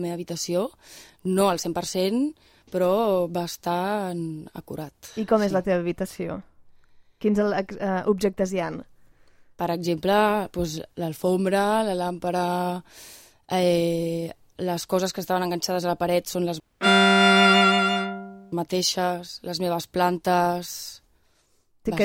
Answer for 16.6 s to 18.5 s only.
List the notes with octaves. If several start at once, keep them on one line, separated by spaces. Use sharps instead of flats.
G3 F5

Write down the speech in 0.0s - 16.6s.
meva habitació, no al 100%, però bastant acurat. I com sí. és la teva habitació? Quins uh, objectes hi han? Per exemple, pues, l'alfombra, la làmpara, eh, les coses que estaven enganxades a la paret són les